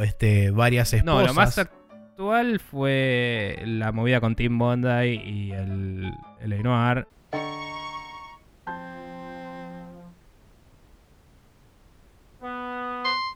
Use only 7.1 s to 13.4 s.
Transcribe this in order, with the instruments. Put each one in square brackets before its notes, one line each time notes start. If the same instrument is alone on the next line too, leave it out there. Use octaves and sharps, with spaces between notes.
[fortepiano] D3 [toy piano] D#5 G5 [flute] A#5 [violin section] C#6
[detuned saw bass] F3 [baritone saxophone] C4 [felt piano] A5 C6 G6
[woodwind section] B3
[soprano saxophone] C6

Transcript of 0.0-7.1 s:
este, varias esposas. No, lo más actual fue la movida con Tim Bondi y el, el.